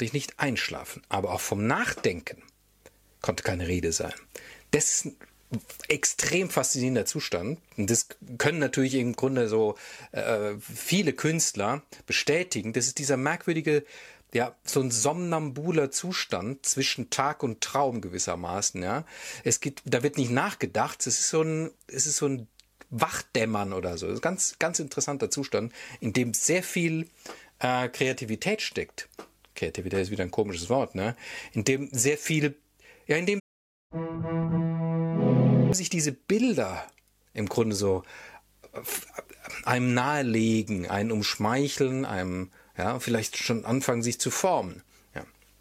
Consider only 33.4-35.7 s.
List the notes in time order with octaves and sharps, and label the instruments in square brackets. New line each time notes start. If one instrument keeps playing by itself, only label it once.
[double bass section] E3
E3
E3
[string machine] C3 F3 G#3 B3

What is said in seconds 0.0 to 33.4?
ich nicht einschlafen. Aber auch vom Nachdenken konnte keine Rede sein. Das ist extrem faszinierender Zustand. Und das können natürlich im Grunde so äh, viele Künstler bestätigen. Das ist dieser merkwürdige ja, so ein somnambuler Zustand zwischen Tag und Traum gewissermaßen, ja. Es gibt, da wird nicht nachgedacht, es ist so ein, es ist so ein Wachdämmern oder so. Das ist ganz, ganz interessanter Zustand, in dem sehr viel äh, Kreativität steckt. Kreativität ist wieder ein komisches Wort, ne? In dem sehr viel, ja, in dem